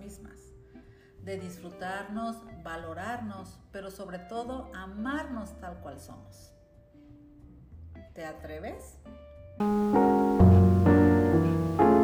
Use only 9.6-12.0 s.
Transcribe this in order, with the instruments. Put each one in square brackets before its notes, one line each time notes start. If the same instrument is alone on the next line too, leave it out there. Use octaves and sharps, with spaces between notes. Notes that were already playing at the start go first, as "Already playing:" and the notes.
Already playing: [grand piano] G#3
C#4 F#4 A#4
[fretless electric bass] F#2 [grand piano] A#2
[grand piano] F#3 A#3 D4
E3
A3 C#4 F4 G#4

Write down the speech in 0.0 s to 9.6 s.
mismas. De disfrutarnos, valorarnos, pero sobre todo amarnos tal cual somos. ¿Te atreves?